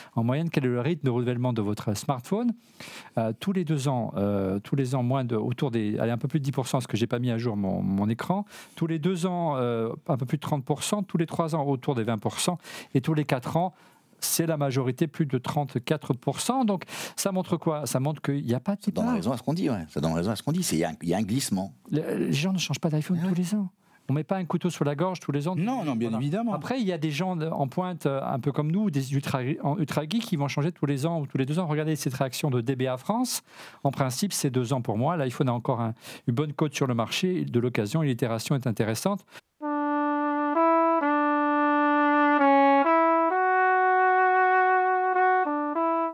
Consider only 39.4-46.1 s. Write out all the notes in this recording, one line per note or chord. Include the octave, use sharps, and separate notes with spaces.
D4
E4
D4
C#4
E4
F#4
F#4
D4
E4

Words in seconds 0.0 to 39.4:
En moyenne, quel est le rythme de renouvellement de votre smartphone? Euh, Tous les deux ans, euh, tous les ans, moins de, autour des, allez, un peu plus de 10%, parce que j'ai pas mis à jour mon, écran. Tous les deux ans, euh, un peu plus de 30%. Tous les trois ans, autour des 20%. Et tous les quatre ans, c'est la majorité, plus de 34%. Donc, ça montre quoi? Ça montre qu'il n'y a pas de Ça donne raison à ce qu'on dit, ouais. Ça donne raison à ce qu'on dit. C'est- Il y, a un- il y a un glissement. Les les gens ne changent pas d'iPhone tous les ans. On met pas un couteau sur la gorge tous les ans. Non, non, bien Voilà. évidemment. Après, il y a des gens en pointe, euh, un peu comme nous, des ultra, en ultra geeks qui vont changer tous les ans ou tous les deux ans. Regardez cette réaction de DBA France. En principe, c'est deux ans pour moi. L'iPhone a encore un- une bonne cote sur le marché, de l'occasion, l'itération est intéressante.